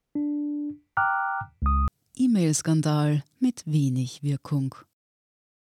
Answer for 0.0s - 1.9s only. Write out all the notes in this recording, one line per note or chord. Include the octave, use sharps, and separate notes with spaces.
D4
G5 A#5 D6 F6 F#6
C#2 D#6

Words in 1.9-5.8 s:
E-Mail-Skandal mit wenig Wirkung.